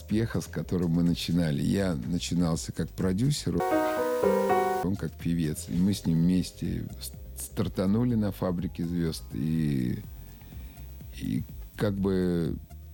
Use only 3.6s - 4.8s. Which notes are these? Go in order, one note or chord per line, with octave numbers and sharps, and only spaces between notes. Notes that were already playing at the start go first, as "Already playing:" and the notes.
Already playing: F#4 A#4 C5
D#4
B3
G3 A#4 C5
F#4